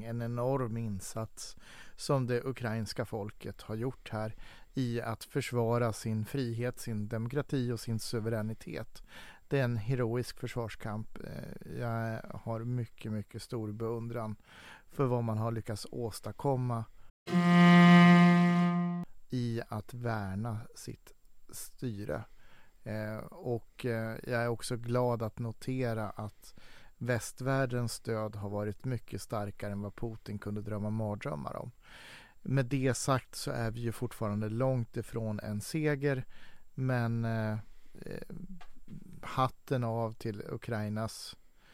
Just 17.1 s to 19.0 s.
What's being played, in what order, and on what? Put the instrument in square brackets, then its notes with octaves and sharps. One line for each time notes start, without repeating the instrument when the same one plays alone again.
[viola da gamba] F3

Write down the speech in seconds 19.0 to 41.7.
i att värna sitt styre Eh, och eh, jag är också glad att notera att västvärldens stöd har varit mycket starkare än vad Putin kunde drömma mardrömmar om. Med det sagt så är vi ju fortfarande långt ifrån en seger men eh, eh hatten av till Ukrainas